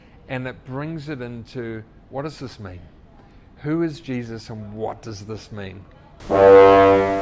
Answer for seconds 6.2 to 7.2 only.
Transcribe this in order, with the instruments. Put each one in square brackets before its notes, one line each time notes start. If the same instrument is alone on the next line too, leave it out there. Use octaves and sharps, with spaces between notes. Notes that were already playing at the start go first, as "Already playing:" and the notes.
[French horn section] G2